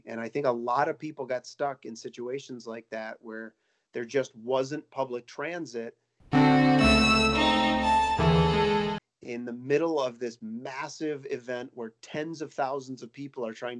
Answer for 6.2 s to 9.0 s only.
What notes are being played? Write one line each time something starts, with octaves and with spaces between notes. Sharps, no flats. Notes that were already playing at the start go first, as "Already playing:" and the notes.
D3 C4 D4 F#4
C#2 A3 E6
C4 D#4
A5
D#2 D3 E3 G#4 A4
G#3